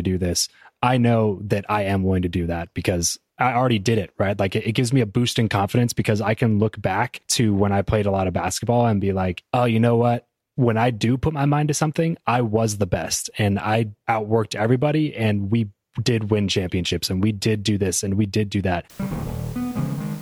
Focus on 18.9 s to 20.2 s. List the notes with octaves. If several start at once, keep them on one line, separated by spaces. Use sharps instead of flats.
C#3 G3
D1 D#2 A#2
D#1
B3
C#3 E3 F3 G#3
D#3 G#3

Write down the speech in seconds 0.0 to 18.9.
do this, I know that I am willing to do that because I already did it, right? Like it, it, gives me a boost in confidence because I can look back to when I played a lot of basketball and be like, oh, you know what? When I do put my mind to something, I was the best and I outworked everybody and we did win championships and we did do this and we did do that.